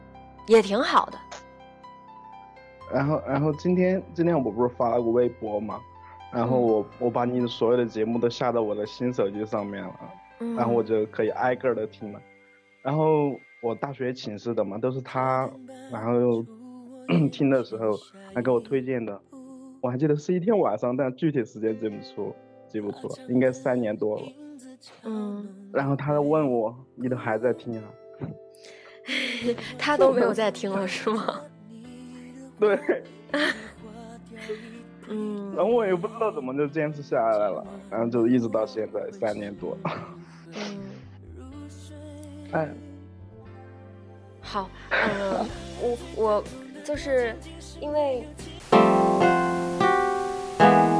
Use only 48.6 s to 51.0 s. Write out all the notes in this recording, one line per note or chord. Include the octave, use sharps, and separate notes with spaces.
F3 G3 A3 C4
F3 C5 F#5
F#4 G4
E3 G#3 A#3 B3